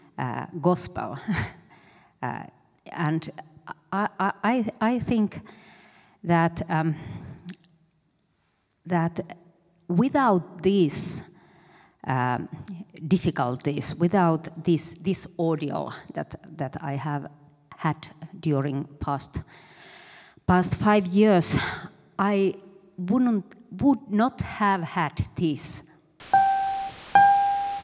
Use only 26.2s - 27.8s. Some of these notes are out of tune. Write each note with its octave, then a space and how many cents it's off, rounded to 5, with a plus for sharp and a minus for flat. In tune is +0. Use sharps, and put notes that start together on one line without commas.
G5 -5
G5 +35